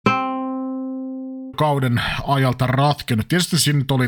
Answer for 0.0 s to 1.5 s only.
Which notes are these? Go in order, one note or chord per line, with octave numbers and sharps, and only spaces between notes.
C4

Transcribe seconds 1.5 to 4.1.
kauden ajalta ratkennut. Tietysti siinä oli